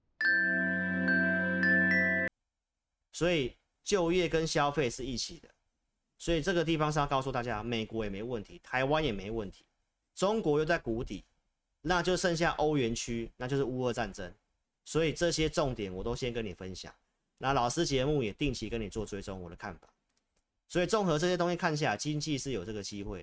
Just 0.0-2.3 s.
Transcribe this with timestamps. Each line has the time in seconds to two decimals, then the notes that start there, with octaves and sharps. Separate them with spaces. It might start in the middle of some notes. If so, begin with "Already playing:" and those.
0.21 A6
0.25 F#2 F#3 C4 E4 G6
1.08 G6
1.63 A6
1.91 B6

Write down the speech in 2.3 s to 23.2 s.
所以就业跟消费是一起的。所以这个地方是要告诉大家，美国也没问题，台湾也没问题，中国又在谷底，那就剩下欧元区，那就是乌俄战争。所以这些重点我都先跟你分享。那老师节目也定期跟你做追踪我的看法。所以综合这些东西看下来，经济是有这个机会。